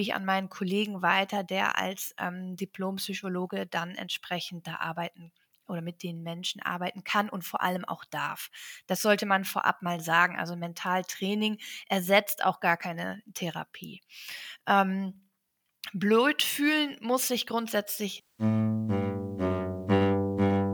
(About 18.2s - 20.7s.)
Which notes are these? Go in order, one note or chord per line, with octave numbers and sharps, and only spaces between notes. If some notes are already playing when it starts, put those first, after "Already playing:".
A2
G2
F#2
G2
G2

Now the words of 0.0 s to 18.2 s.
ich an meinen Kollegen weiter, der als ähm, Diplompsychologe dann entsprechend da arbeiten oder mit den Menschen arbeiten kann und vor allem auch darf. Das sollte man vorab mal sagen. Also Mentaltraining ersetzt auch gar keine Therapie. Ähm, Blöd fühlen muss sich grundsätzlich